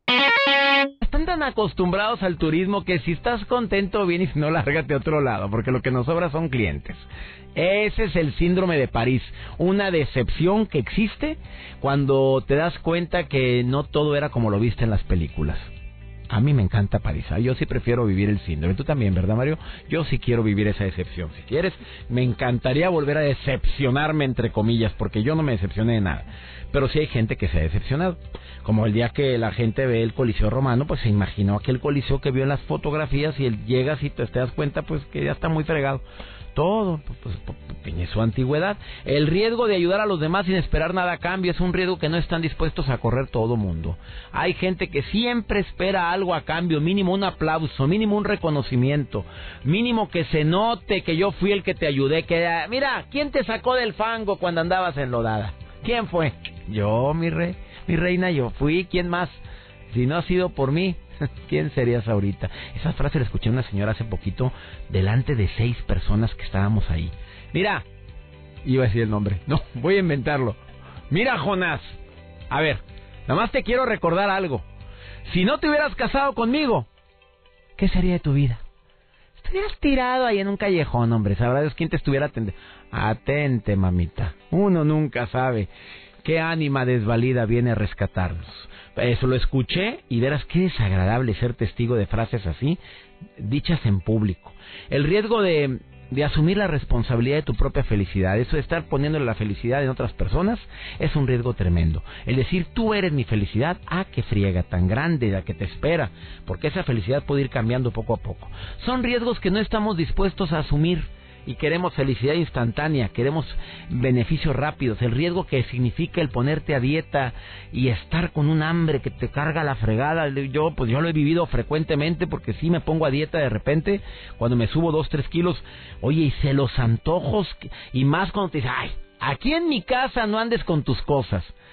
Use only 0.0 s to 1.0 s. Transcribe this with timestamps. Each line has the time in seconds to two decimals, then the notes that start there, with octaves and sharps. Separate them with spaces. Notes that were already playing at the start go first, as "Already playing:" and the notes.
0.09 B3
0.18 C#4
0.28 A#4
0.37 C#5
0.47 C#4